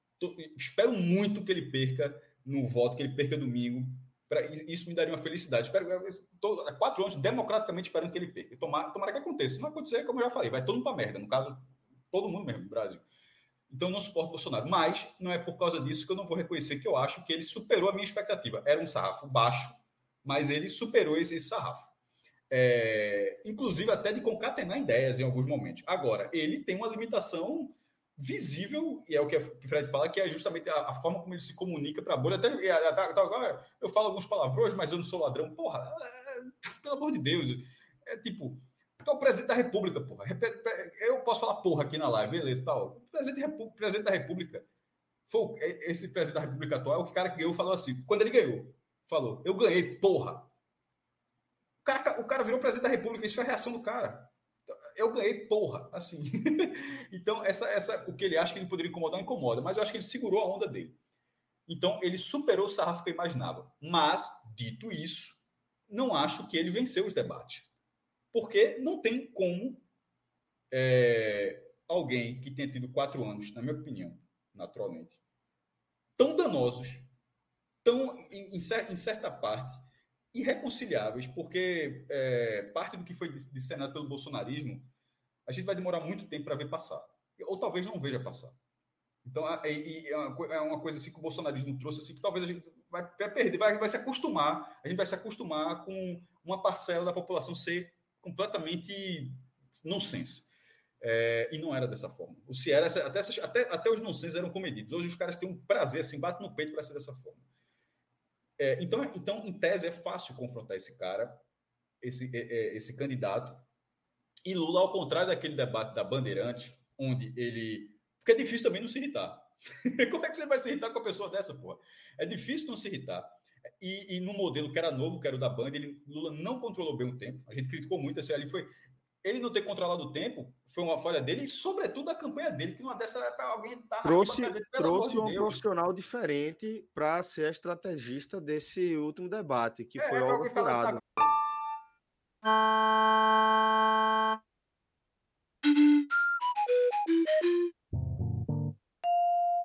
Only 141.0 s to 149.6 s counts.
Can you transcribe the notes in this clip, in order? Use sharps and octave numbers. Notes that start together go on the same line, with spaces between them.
A5 D6
A3 G6
D4
D4
F6
B5
G#5
B4
G#5
E4
D#5
F4
E2 G#2 C3
F#2 A#2 D3
G#2 D3 A#3
F5